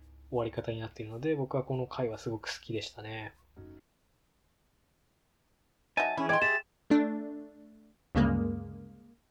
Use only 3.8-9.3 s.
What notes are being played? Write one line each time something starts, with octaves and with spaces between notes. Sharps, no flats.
F#3 D#4 E5 G#5 A5
E3 C#4 E4 G#4
D5 D#5 G5 C6 G#6
G4 G#4 E5 A6 E7
A3 D4
D2 G2 C#3 G#3 A#3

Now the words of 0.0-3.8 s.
終わり方になっているので僕はこの回はすごく好きでしたね。